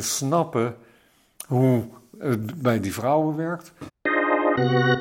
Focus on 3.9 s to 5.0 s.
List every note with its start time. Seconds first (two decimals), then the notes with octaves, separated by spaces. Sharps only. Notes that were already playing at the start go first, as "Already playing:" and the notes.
4.05 D4 D#4 F4 G#4 C5 D#5
4.57 C3 B3 F#4 F#6 A#6